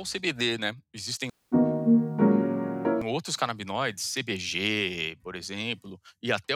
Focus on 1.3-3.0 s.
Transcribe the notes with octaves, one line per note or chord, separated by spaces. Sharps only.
D#3 A#3 B3 D#4 F#4
A#3
A#2 F#3 G#3 C#4 F#4 A#4
A#3 E4 A#4 C#5